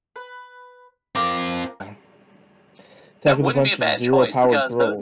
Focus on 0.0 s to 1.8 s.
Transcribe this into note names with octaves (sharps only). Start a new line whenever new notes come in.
B4
C4 F4 A#4 D6